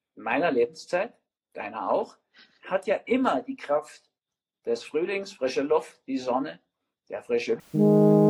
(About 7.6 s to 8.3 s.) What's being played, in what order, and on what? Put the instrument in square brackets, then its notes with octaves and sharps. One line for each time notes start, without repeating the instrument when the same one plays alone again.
[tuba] D#3 [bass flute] G#3